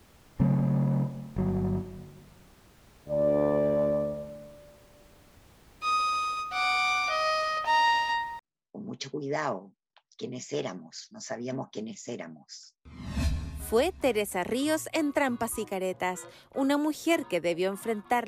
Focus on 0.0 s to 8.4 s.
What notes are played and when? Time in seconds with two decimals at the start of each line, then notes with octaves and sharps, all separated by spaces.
0.40 C#3 F#3 A3 C4
1.36 G1 F#3
3.07 D2 D5
5.83 D#6
6.53 F#5 D6
7.10 D#5
7.66 A#5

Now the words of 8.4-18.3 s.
con mucho cuidado, quiénes éramos, no sabíamos quiénes éramos. Fue Teresa Ríos en Trampas y Caretas, una mujer que debió enfrentar